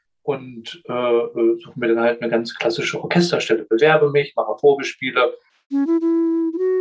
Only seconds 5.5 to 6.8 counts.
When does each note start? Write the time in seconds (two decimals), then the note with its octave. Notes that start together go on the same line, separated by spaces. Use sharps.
5.71 C#4
5.87 E4
6.01 E4
6.53 E4
6.58 F#4